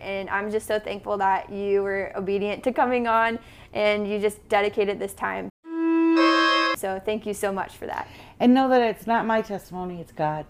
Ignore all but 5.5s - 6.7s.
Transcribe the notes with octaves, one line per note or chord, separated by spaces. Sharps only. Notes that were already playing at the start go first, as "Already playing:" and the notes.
E4
C5 C#5 D#5 E6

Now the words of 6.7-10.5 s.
So thank you so much for that. and know that it's not my testimony; it's God.